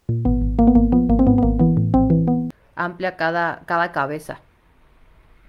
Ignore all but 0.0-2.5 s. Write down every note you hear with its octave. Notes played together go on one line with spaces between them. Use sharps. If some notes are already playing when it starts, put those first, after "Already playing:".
A#2
G#1 B3
G#1
G#1 A#3
B3
G#1 A#3
F3 B3
G#1 A#3
C4
G#2 B3
B3
G#1 A#3
E3 B3
A2
A#1 C4
E3
B3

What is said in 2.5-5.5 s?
amplia cada, cada cabeza.